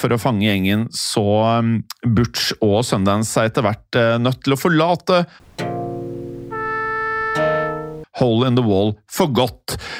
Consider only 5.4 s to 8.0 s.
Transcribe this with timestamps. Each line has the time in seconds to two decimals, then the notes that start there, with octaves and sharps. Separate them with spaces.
5.58 A#2 C#3 F3
6.52 A4
7.35 D#3 A#3 B3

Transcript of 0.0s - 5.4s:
for å fange gjengen, så um, Butch og Sundance seg etter hvert uh, nødt til å forlate